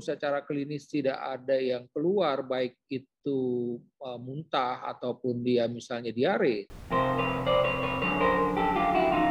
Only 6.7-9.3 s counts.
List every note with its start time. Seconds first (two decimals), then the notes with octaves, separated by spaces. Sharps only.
6.91 F2 C3 F3 A#4 C5
7.18 B4 C#5
7.47 C5 D5
7.64 B4 C#5
7.83 B4 C#5
8.02 F#2 D3 F3 B4 C#5
8.21 A#4 C5
8.57 G4 A4
8.76 F4 G4
8.95 E4 F#4
9.12 C#3 E3 D#4 F4